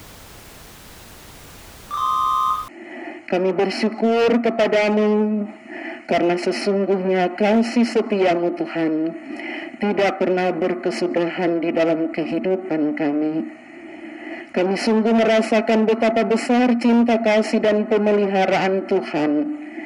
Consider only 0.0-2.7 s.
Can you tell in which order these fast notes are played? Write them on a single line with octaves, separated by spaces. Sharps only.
D6 D#6 C6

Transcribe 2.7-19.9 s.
Kami bersyukur kepadamu karena sesungguhnya kasih setiamu Tuhan tidak pernah berkesudahan di dalam kehidupan kami. Kami sungguh merasakan betapa besar cinta kasih dan pemeliharaan Tuhan